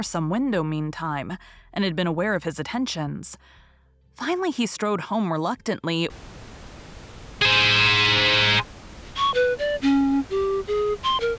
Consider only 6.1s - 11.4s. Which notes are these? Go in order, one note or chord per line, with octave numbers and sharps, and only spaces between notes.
G#4 C5
C#6
B4
D5
C#4
G4
G#4
C6
A#4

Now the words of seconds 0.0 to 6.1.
some window meantime and had been aware of his attentions. Finally, he strode home reluctantly